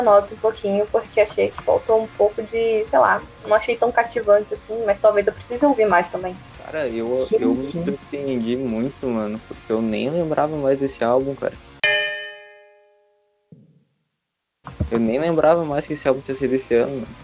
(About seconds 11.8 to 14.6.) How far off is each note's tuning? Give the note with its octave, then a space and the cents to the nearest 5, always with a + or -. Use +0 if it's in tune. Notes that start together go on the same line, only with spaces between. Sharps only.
G#4 +0 D5 +45